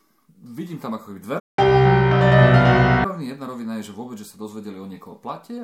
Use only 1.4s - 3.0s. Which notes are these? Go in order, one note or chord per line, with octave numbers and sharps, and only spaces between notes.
C2 G4 G5
F#3
C2
D5
D#5
B2 E5
F5
C2 F#4 F#5